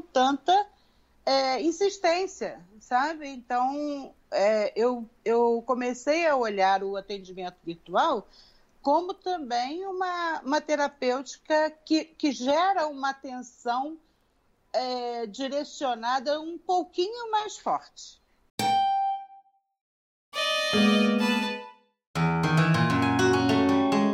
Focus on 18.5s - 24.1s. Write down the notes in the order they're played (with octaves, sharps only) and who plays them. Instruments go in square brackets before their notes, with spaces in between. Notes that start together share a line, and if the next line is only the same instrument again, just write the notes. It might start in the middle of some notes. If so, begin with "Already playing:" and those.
[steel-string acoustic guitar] G5
[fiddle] D5 D#5
[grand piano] G#3 [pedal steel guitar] A#3 B3
[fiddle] B4 A5
[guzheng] E2
D#3
E3
A#2
F#2
G#5
F#4
C#4
A3
G3
G#3